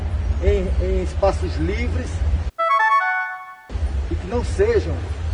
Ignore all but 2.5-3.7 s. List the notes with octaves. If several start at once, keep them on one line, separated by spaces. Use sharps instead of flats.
E5
C#6
A5
C#6
F#5